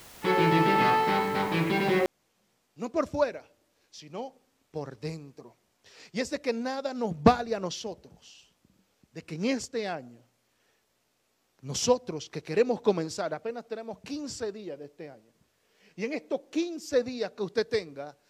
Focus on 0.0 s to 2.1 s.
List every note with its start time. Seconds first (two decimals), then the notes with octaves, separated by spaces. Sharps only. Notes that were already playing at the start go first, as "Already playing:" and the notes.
0.25 F#3 A4
0.39 E3
0.52 E3
0.67 G3
0.80 B2
1.07 G2
1.35 G2
1.52 E3
1.70 G3
1.81 G3
1.88 F#3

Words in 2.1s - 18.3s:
No por fuera, sino por dentro. Y es de que nada nos vale a nosotros, de que en este año, nosotros que queremos comenzar, apenas tenemos 15 días de este año, y en estos 15 días que usted tenga,